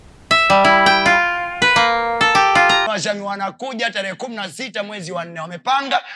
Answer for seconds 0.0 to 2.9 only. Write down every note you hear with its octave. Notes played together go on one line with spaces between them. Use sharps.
E5
G3
E4
G5
F4
B4
A#3
A4
G4
F4
A#5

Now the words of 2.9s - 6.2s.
wa shami wanakuja tarehe kumi na sita mwezi wa nne. Wamepanga